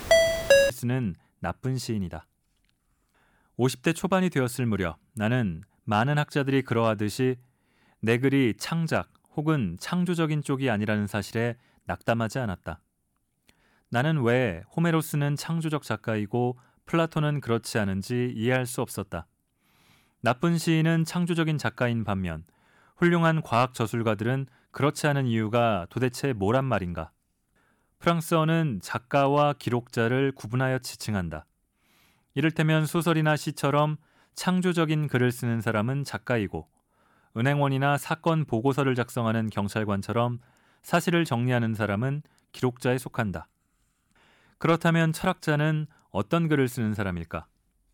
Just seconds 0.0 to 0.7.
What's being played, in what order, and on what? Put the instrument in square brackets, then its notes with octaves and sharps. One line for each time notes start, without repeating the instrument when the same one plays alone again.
[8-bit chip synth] E5
C#5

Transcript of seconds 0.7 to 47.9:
쓰는 나쁜 시인이다. 50대 초반이 되었을 무렵 나는 많은 학자들이 그러하듯이 내 글이 창작 혹은 창조적인 쪽이 아니라는 사실에 낙담하지 않았다. 나는 왜 호메로스는 창조적 작가이고 플라톤은 그렇지 않은지 이해할 수 없었다. 나쁜 시인은 창조적인 작가인 반면 훌륭한 과학 저술가들은 그렇지 않은 이유가 도대체 뭐란 말인가? 프랑스어는 작가와 기록자를 구분하여 지칭한다. 이를테면 소설이나 시처럼 창조적인 글을 쓰는 사람은 작가이고 은행원이나 사건 보고서를 작성하는 경찰관처럼 사실을 정리하는 사람은 기록자에 속한다. 그렇다면 철학자는 어떤 글을 쓰는 사람일까?